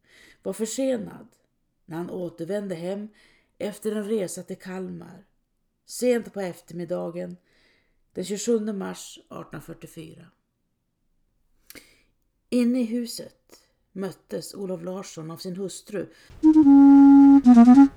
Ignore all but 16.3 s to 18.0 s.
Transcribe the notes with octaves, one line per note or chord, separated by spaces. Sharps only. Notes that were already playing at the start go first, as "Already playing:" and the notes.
D#4
D#4
C#4
B3
A#3
B3
C#4